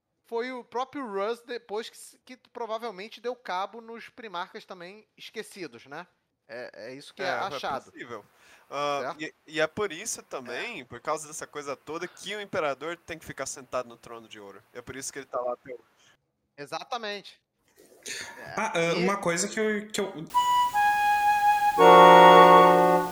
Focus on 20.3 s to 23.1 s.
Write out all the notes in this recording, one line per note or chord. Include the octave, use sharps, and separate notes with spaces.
B5
G#5
F3 D4 F#4 A#4 A#5 C#6